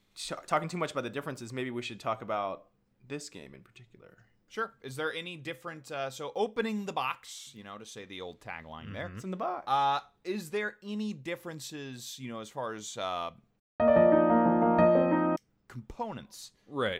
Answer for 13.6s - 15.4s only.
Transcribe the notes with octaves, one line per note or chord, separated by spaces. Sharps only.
A#3 D#5
D5
F3 D#5
D#4
A#3
F3
A#3
F3 D#5
C4
D#4